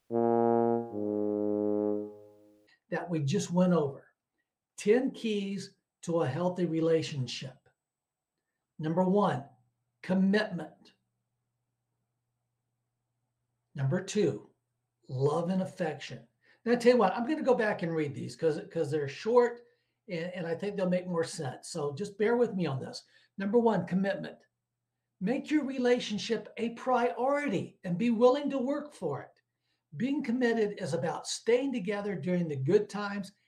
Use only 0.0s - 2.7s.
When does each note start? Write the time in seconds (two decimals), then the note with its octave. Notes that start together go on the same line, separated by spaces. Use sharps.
0.12 A#2
0.93 G#2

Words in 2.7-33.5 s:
that we just went over. 10 keys to a healthy relationship. Number one, commitment. Number two, love and affection. Now, I tell you what, I'm going to go back and read these because because they're short and, and I think they'll make more sense. So just bear with me on this. Number one, commitment. Make your relationship a priority and be willing to work for it. Being committed is about staying together during the good times